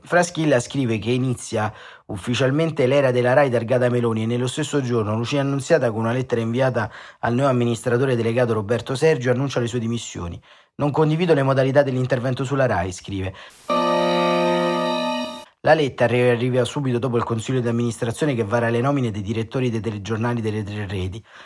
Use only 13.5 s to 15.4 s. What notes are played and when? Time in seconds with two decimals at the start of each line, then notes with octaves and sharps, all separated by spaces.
13.70 F3 B3 D5 D#5 A5 A#5